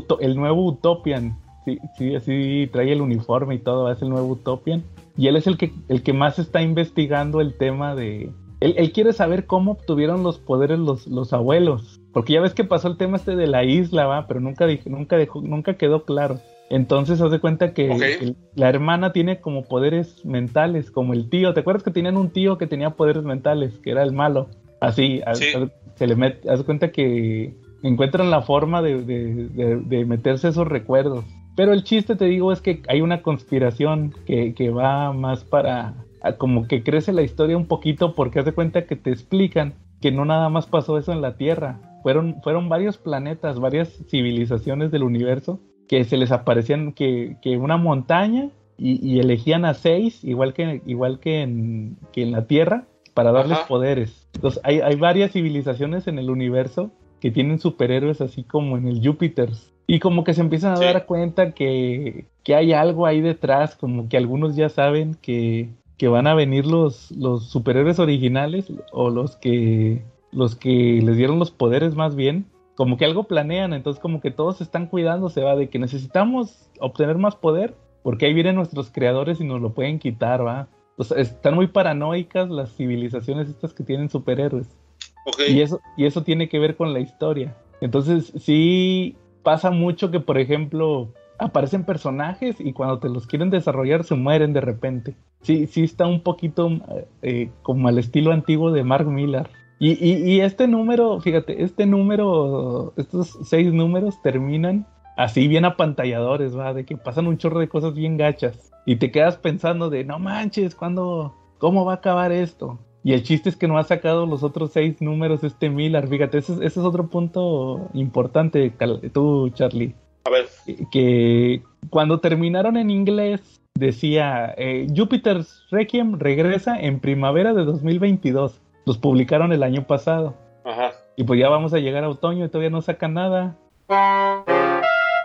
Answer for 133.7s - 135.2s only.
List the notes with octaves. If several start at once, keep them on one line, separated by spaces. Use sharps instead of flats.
G3 B5
C#3 F3 G4
E5 F5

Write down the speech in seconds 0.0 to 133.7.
el nuevo Utopian. Sí, sí, así trae el uniforme y todo, es el nuevo Utopian. Y él es el que, el que más está investigando el tema de... Él, él quiere saber cómo obtuvieron los poderes los, los abuelos. Porque ya ves que pasó el tema este de la isla, va, pero nunca nunca dejó, nunca quedó claro. Entonces haz de cuenta que la hermana tiene como poderes mentales, como el tío. ¿Te acuerdas que tenían un tío que tenía poderes mentales, que era el malo? Así, haz- Sí. haz- se le mete, haz de cuenta que encuentran la forma de, de- de- de meterse esos recuerdos. Pero el chiste, te digo, es que hay una conspiración que, que va más para... a como que crece la historia un poquito porque haz de cuenta que te explican que no nada más pasó eso en la Tierra. Fueron, fueron varios planetas, varias civilizaciones del universo que se les aparecían que, que una montaña y, y elegían a seis, igual que, igual que, en, que en la Tierra, para darles Ajá. poderes. Entonces hay, hay varias civilizaciones en el universo que tienen superhéroes así como en el Júpiter. Y como que se empiezan a Sí. dar cuenta que, que hay algo ahí detrás, como que algunos ya saben que, que van a venir los, los superhéroes originales o los que, los que les dieron los poderes más bien, como que algo planean, entonces como que todos están cuidando, se va de que necesitamos obtener más poder, porque ahí vienen nuestros creadores y nos lo pueden quitar, va. O sea, están muy paranoicas las civilizaciones estas que tienen superhéroes. Ok. Y eso, y eso tiene que ver con la historia. Entonces, sí pasa mucho que, por ejemplo, aparecen personajes y cuando te los quieren desarrollar se mueren de repente. Sí, sí está un poquito eh, como al estilo antiguo de Mark Millar. Y, y, y este número, fíjate, este número, estos seis números terminan así bien apantalladores, va, de que pasan un chorro de cosas bien gachas. Y te quedas pensando de, no manches, ¿cuándo, cómo va a acabar esto? Y el chiste es que no ha sacado los otros seis números este Miller. Fíjate, ese, ese es otro punto importante, tú, Charlie. A ver. Que cuando terminaron en inglés, decía eh, Jupiter's Requiem regresa en primavera de 2022. Los publicaron el año pasado. Ajá. Y pues ya vamos a llegar a otoño y todavía no sacan nada.